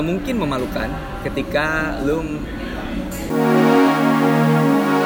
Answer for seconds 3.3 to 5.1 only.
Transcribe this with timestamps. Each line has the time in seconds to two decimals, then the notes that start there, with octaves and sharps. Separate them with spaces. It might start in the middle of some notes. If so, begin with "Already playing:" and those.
Already playing: D#3 A#3 C#4 F#4 A#4
3.86 D#3 A#3 C#4
4.54 G#3 C#4 F#4 A#4